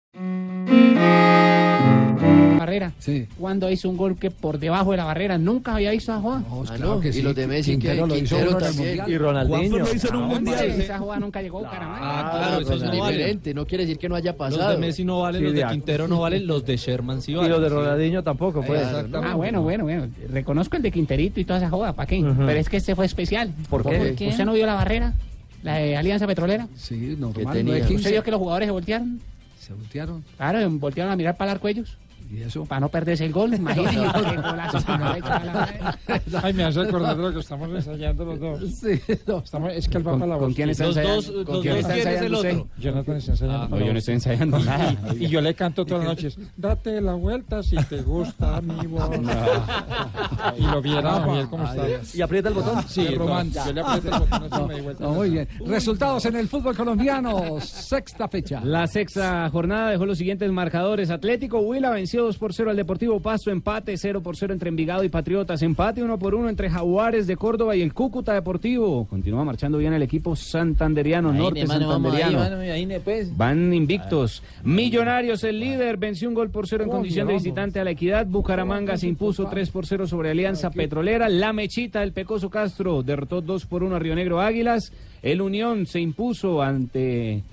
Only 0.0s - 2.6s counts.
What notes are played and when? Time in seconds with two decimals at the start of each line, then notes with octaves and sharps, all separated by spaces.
0.16 F#3
0.68 A#3 C4
0.99 F3 D#4 G#4
1.82 A2 C3
2.19 G2 E3 D4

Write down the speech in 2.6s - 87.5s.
barrera. Sí. Cuando hizo un gol que por debajo de la barrera, nunca había visto a Juan. Ah, no, y los de Messi, que Quintero lo hizo Quintero el también. Mundial. Y Ronaldinho. Juanfer lo hizo en un mundial. Esa jugada nunca llegó, Bucaramanga. Ah, claro, no valen. Diferente, no quiere decir que no haya pasado. Los de Messi no valen, Sí, los de Quintero no valen, los de Sherman sí Y valen. los de Sí. Ronaldinho tampoco, pues. Ah, bueno, bueno, bueno. Reconozco el de Quinterito y toda esa joda, ¿para qué? Pero es que este fue especial. ¿Por qué? ¿Usted no vio la barrera? La de Alianza Petrolera. Sí, normal. tenía? no es ¿Usted 15. vio que los jugadores se voltearon? Claro, voltearon a mirar para el arco ellos. ¿Y eso? Para no perderse el gol, madre. Ay, me hace acordar de lo que estamos ensayando los dos. Sí, no. Estamos, es que ¿Con- para la con quién está ensayando? dos, ¿Con quién está ¿quién es el ensayando usted? Jonathan está ensayando. Ah, No, yo no estoy ensayando nada. Y yo le canto todas las noches. Date la vuelta si te gusta mi voz. Y lo viera Javier cómo está. Y aprieta el botón. Sí, no. Román. Yo le aprieto el botón así me di vuelta. No, muy bien. Resultados en el fútbol colombiano, sexta fecha. La sexta jornada dejó los siguientes marcadores. Atlético Huila venció 2 por 0 al Deportivo Pasto, empate 0 por 0 entre Envigado y Patriotas, empate 1 por 1 entre Jaguares de Córdoba y el Cúcuta Deportivo. Continúa marchando bien el equipo santanderiano, norte santanderiano. Van invictos. Millonarios, el líder, venció un gol por cero en Oh, condición de visitante a la equidad. Bucaramanga se impuso 3 por 0 sobre Alianza Petrolera. La Mechita, el Pecoso Castro, derrotó 2 por 1 a Río Negro Águilas. El Unión se impuso ante